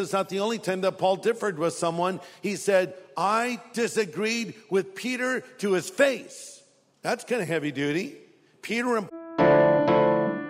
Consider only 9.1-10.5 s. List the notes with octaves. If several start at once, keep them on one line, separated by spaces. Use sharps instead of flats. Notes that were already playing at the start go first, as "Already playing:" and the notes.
Already playing: E4
D3 F3 A3 D4 E4
D3 F3 A3 E4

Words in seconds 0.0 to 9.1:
is not the only time that Paul differed with someone. He said, I disagreed with Peter to his face. That's kind of heavy duty. Peter and